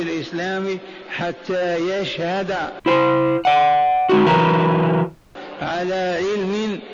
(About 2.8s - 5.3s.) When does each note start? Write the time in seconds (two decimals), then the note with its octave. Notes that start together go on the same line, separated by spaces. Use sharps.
2.86 E4 C5
3.45 D5 F#5
4.09 G#3 D#4 F#4
4.26 E3 F#3 E4 A#4 B4